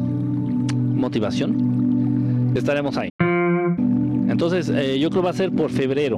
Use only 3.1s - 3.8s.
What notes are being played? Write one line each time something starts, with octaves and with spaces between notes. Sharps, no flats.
F3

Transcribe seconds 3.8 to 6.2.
Entonces, eh, yo creo va a ser por febrero.